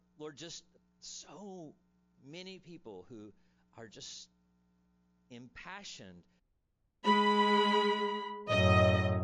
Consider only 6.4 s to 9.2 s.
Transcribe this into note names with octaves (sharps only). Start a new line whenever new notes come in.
G#3 B5
F#2 A2 D#5